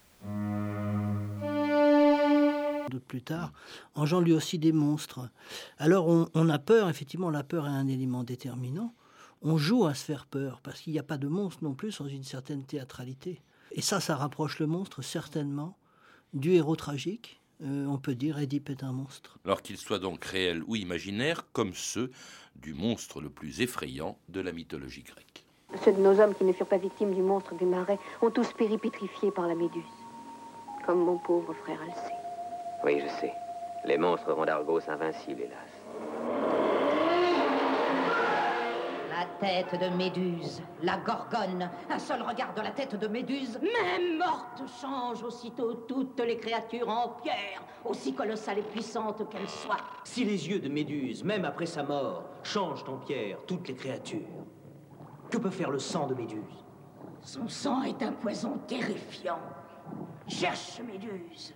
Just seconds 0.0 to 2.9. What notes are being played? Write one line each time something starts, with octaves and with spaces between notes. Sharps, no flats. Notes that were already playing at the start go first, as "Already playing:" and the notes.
G#2
D4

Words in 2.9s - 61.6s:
doute plus tard, engendre lui aussi des monstres. Alors on, on a peur, effectivement, la peur est un élément déterminant. On joue à se faire peur, parce qu'il n'y a pas de monstre non plus sans une certaine théâtralité. Et ça, ça rapproche le monstre certainement du héros tragique. Euh, on peut dire Édipe est un monstre. Alors qu'il soit donc réel ou imaginaire, comme ceux du monstre le plus effrayant de la mythologie grecque. Ceux de nos hommes qui ne furent pas victimes du monstre des marais ont tous péri pétrifiés par la méduse. Comme mon pauvre frère Alcée. Oui, je sais. Les monstres rendent Argos invincible, hélas. La tête de Méduse, la gorgone. Un seul regard de la tête de Méduse, même morte, change aussitôt toutes les créatures en pierre, aussi colossales et puissantes qu'elles soient. Si les yeux de Méduse, même après sa mort, changent en pierre toutes les créatures, Que peut faire le sang de Méduse? Son sang est un poison terrifiant. Cherche Méduse.